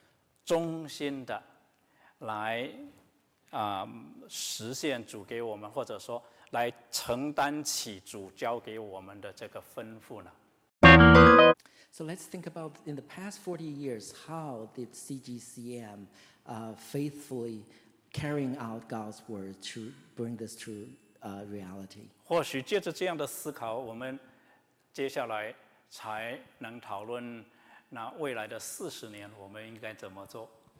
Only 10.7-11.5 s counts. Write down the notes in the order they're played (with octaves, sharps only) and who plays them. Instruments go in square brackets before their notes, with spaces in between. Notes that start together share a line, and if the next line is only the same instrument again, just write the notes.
[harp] E2 [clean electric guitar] C4 F4 C#5
[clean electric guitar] A#3
[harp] B4 C5 D#6
G#6
[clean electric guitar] D#5